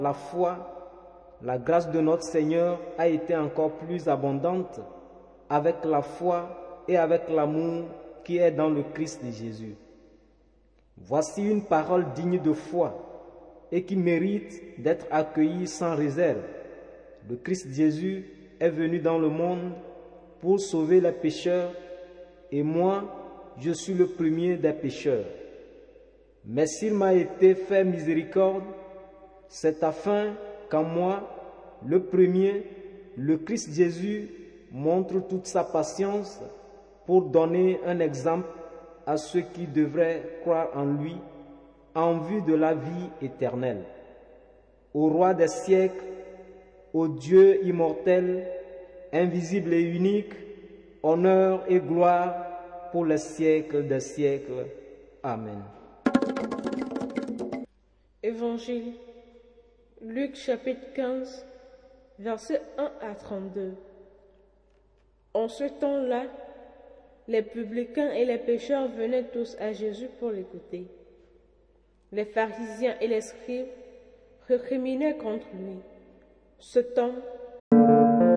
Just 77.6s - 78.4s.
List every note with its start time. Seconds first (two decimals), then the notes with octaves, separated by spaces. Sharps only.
77.72 D3 A#3
77.88 D3
78.20 F3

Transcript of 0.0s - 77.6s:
la foi. La grâce de notre Seigneur a été encore plus abondante avec la foi et avec l'amour qui est dans le Christ Jésus. Voici une parole digne de foi et qui mérite d'être accueillie sans réserve. Le Christ Jésus est venu dans le monde pour sauver les pécheurs et moi, je suis le premier des pécheurs. Mais s'il m'a été fait miséricorde, c'est afin qu'en moi, le premier, le Christ Jésus, montre toute sa patience pour donner un exemple à ceux qui devraient croire en lui en vue de la vie éternelle. Au roi des siècles, au Dieu immortel, invisible et unique, honneur et gloire pour les siècles des siècles. Amen. Évangile, Luc chapitre 15, versets 1 à 32. En ce temps-là, les publicains et les pécheurs venaient tous à Jésus pour l'écouter. Les pharisiens et les scribes récriminaient contre lui. Cet homme